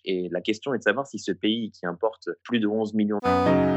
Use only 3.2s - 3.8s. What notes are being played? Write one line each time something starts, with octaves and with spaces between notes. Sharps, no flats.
F#2 B3
C#3 F#3 D#4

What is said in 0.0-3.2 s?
Et la question est de savoir si ce pays qui importe plus de 11 millions